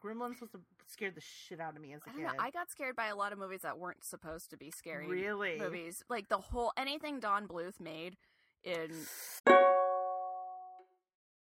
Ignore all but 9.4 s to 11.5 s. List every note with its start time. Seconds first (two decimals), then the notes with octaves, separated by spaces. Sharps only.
9.47 F#4 C#5